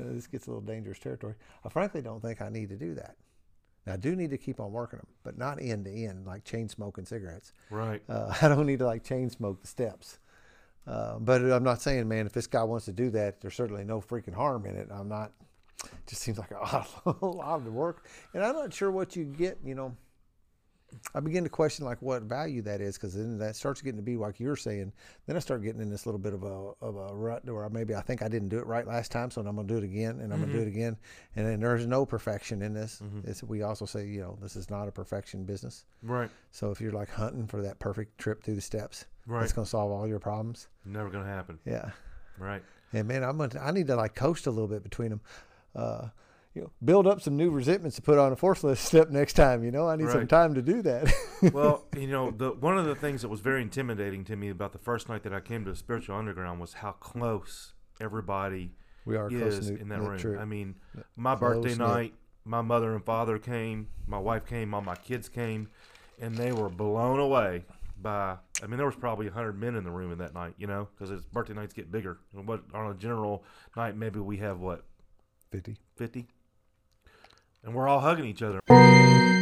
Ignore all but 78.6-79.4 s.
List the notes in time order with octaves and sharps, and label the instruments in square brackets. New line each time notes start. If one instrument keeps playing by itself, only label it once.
[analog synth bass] C3 [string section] F#3 G6 C7 [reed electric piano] B3 [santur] A#4